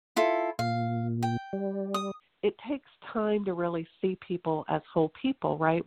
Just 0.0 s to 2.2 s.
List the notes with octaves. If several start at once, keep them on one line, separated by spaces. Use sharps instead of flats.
E4 F4 A4
A#2 F5
G5
G3
D#6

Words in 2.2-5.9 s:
it takes time to really see people as whole people, right?